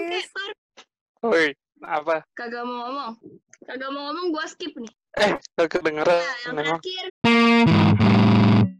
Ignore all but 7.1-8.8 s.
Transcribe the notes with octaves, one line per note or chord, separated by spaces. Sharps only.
A#3
G#2 E3
A2 G3